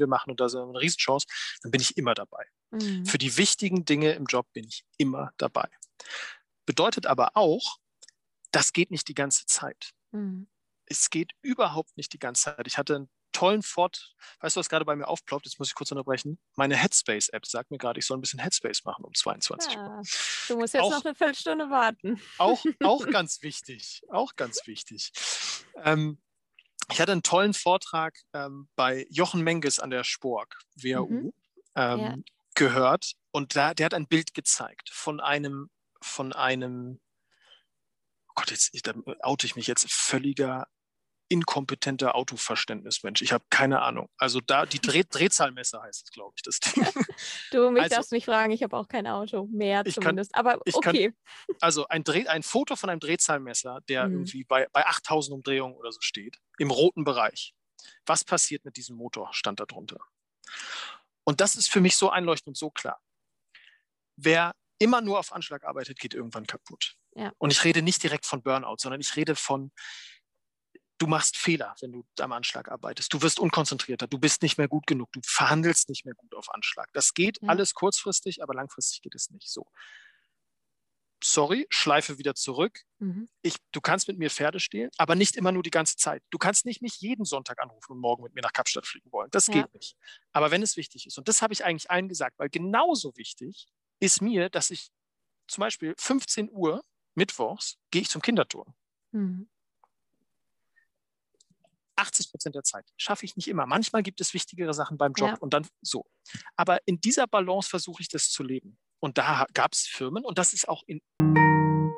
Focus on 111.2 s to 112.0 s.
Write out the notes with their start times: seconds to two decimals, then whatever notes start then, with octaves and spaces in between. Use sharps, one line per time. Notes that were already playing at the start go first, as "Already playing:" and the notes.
Already playing: F#2 D#3
111.36 A#4